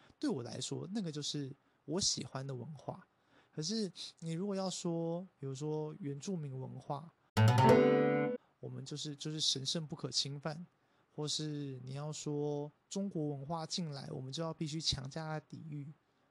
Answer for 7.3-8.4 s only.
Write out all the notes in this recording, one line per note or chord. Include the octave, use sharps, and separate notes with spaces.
A2
B2
C3
A3
D3 B3